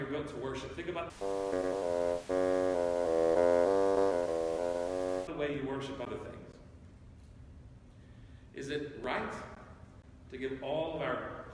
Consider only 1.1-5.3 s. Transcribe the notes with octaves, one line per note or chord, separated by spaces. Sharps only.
G2
F#2
F#2
G2
F2
F#2
F2
E2
F2
G2
G2
F2
E2
F2
F2
F#2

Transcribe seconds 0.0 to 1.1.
you're built to worship, think about